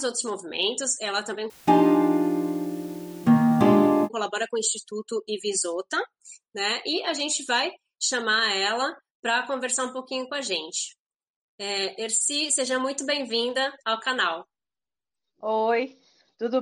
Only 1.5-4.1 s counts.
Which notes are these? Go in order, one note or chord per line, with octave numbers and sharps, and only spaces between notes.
F3 D4 D#4 F4 G4 G#5
D#3 A#3
G#3 D4 F4 G4 A4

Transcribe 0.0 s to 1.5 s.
outros movimentos, ela também